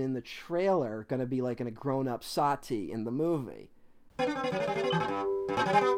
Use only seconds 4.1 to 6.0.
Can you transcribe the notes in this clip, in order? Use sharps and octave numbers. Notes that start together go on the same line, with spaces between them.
B3
D4
C4
B3
F#3
A3
G3
A3
B3
E3
A2
G2
G2
A2
F#3
G3
B3